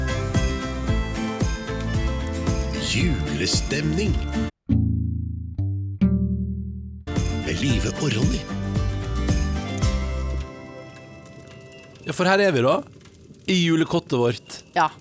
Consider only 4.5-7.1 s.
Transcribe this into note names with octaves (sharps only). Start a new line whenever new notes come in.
E2 A2 A3 C#4
G2
D#2 A#2 F#3 G3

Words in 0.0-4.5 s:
Julestemning